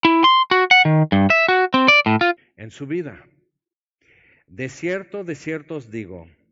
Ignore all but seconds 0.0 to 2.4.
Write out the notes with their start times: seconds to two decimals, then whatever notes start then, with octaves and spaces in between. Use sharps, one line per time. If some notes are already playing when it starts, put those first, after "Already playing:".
0.05 E4
0.24 C6
0.51 F#4
0.71 F#5
0.85 D#3
1.12 G2
1.30 E5
1.48 F#4
1.74 C4
1.88 D5
2.06 A2
2.21 F4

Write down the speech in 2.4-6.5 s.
en su vida. De cierto, de cierto os digo,